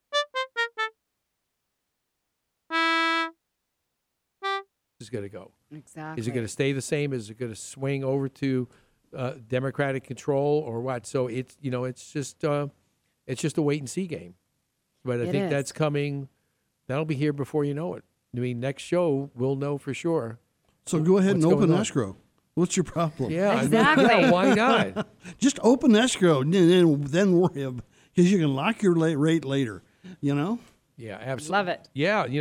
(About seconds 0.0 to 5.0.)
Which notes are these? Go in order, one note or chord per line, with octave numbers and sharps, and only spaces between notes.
D5
C5
A#4
A4
E4
G4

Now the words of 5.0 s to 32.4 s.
is going to go. Exactly. Is it going to stay the same? Is it going to swing over to uh, Democratic control or what? So it's you know it's just uh, it's just a wait and see game. But I It think is. that's coming. That'll be here before you know it. I mean, next show we'll know for sure. So go ahead and open escrow. What's your problem? Yeah, I mean, yeah, why not? Just open escrow and then, then worry because you can lock your la- rate later. You know. Yeah, absolutely. Love it. Yeah, you